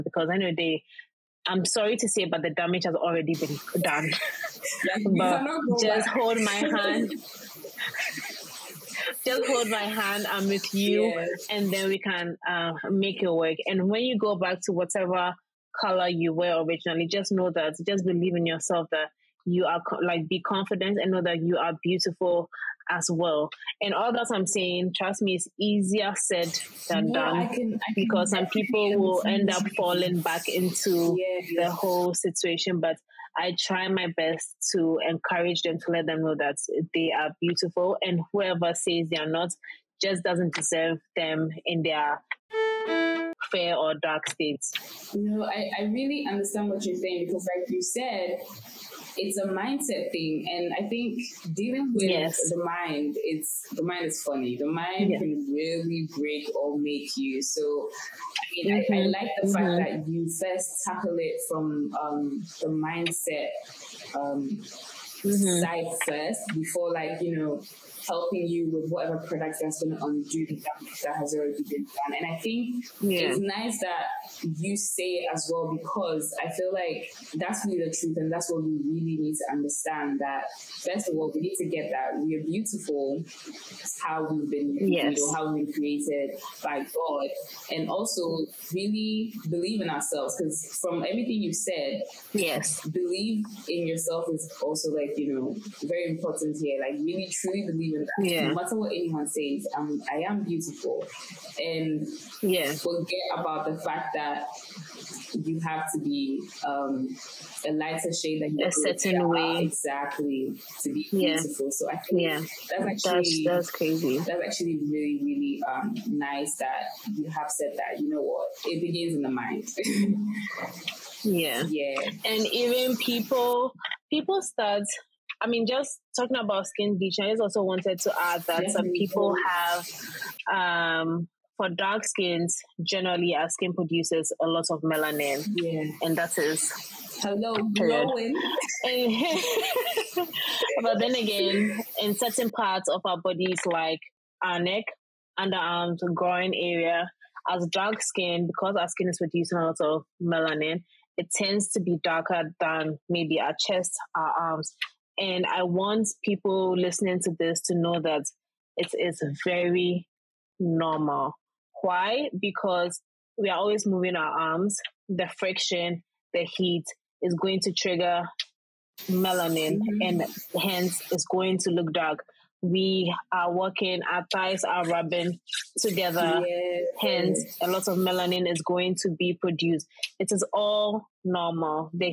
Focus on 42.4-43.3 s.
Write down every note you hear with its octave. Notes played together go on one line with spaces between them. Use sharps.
A4
E4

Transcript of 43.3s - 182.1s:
fair or dark states. You know, I, I really understand what you're saying because, like you said, it's a mindset thing, and I think dealing with Yes. the mind, it's the mind is funny. The mind can really break or make you. So, I mean, I, I Mhm. like the fact that you first tackle it from um, the mindset um, Mhm. side first before, like you know, helping you with whatever product that's going to undo the damage that has already been done. And I think Yeah. it's nice that you say it as well because I feel like that's really the truth and that's what we really need to understand that first of all we need to get that we are beautiful how we've been Yes. know, how we've been created by God and also really believe in ourselves because from everything you've said Yes. believe in yourself is also like you know very important here like really truly believe that Yeah. no matter what anyone says um, i am beautiful and Yeah. forget about the fact that you have to be um, a lighter shade than you A certain way. exactly to be Yeah. beautiful so i think Yeah. that's That's actually that's crazy. that's actually really, really um, nice that you have said that. You know what? It begins in the mind. Yeah. yeah. and even people people start i mean just talking about skin bleaching i just also wanted to add that some people have um for dark skins generally our skin produces a lot of melanin Yeah. and that is Hello, glowing. but then again in certain parts of our bodies like our neck underarms groin area as dark skin because our skin is producing a lot of melanin it tends to be darker than maybe our chest our arms and i want people listening to this to know that it is very normal why because we are always moving our arms the friction the heat is going to trigger melanin Mhm. and hence it's going to look dark we are working, our thighs are rubbing together. Yes. Hence, a lot of melanin is going to be produced. It is all normal.